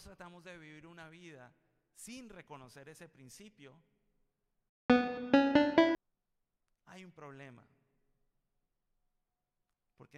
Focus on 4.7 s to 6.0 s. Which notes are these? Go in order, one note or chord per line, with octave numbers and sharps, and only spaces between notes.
B3
C#4
D4
E4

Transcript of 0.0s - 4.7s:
tratamos de vivir una vida sin reconocer ese principio,